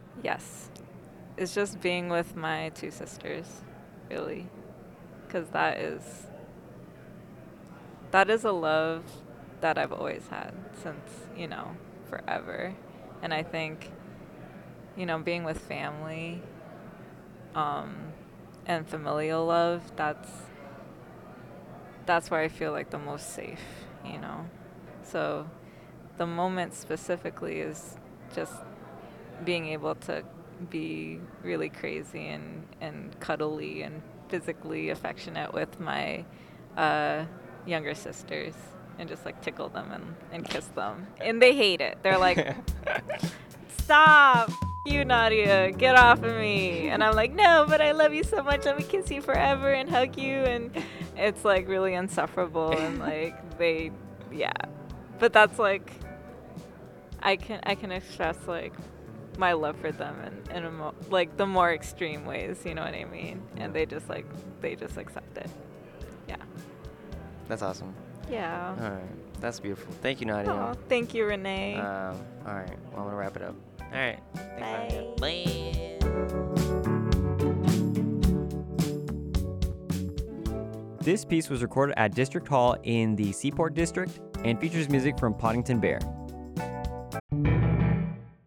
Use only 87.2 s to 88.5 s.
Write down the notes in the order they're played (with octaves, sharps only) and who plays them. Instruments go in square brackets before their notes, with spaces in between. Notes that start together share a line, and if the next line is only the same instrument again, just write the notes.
[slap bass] D3
C2 A#2 E3
E3
E3 G3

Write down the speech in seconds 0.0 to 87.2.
yes. It's just being with my two sisters, really. Cuz that is that is a love that I've always had since, you know, forever. And I think you know, being with family um and familial love, that's that's where I feel like the most safe, you know. So the moment specifically is just being able to be really crazy and, and cuddly and physically affectionate with my uh, younger sisters and just like tickle them and, and kiss them. And they hate it. They're like, stop. You, Nadia, get off of me. And I'm like, no, but I love you so much. Let me kiss you forever and hug you. And it's like really insufferable. And like, they, yeah. But that's like, I can I can express like my love for them in, in a mo- like the more extreme ways, you know what I mean? And they just like they just accept it. Yeah. That's awesome. Yeah. All right, that's beautiful. Thank you, Nadia. Oh, thank you, Renee. Um, all right, well, I'm gonna wrap it up. All right. Thanks, Nadia. Bye. This piece was recorded at District Hall in the Seaport District and features music from Podington Bear.